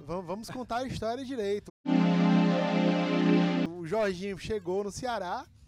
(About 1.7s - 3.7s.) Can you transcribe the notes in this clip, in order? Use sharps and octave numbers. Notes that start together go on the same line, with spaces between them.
F3 G#3 C4 D4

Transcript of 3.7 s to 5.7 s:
O Jorginho chegou no Ceará,